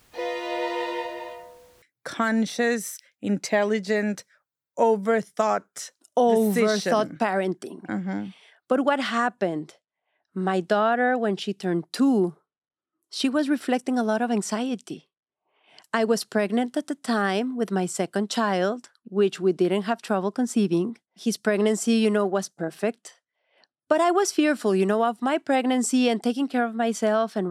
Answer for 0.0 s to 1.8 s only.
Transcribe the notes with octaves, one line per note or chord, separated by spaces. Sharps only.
F4 B4 D#5 A#5